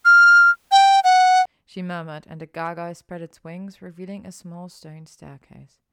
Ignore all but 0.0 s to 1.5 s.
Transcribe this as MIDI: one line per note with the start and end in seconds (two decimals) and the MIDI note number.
0.05 0.50 89
0.72 1.00 79
1.04 1.42 78